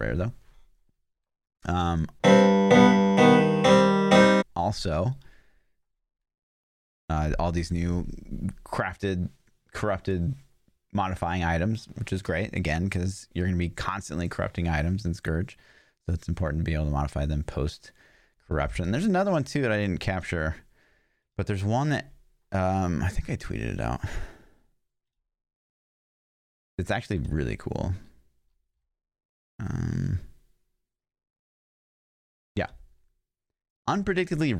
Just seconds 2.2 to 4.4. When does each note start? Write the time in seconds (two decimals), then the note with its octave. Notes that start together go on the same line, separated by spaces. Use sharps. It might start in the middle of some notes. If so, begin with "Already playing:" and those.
2.24 G2 C4
2.71 G2 B3
3.18 D#3 B3
3.64 G3 C4
4.11 G3 C4 D#4